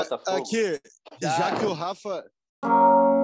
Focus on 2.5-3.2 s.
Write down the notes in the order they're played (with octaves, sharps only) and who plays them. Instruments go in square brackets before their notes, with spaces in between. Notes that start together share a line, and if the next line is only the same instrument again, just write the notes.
[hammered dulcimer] F#3 A#3 C#4